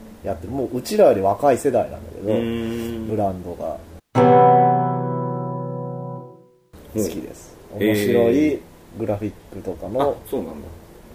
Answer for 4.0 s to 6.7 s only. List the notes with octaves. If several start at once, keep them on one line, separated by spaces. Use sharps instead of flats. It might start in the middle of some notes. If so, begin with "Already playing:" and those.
C3 E3 F#3 B3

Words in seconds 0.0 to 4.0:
やってる。もううちらより若い世代なんだけうど、ブランドが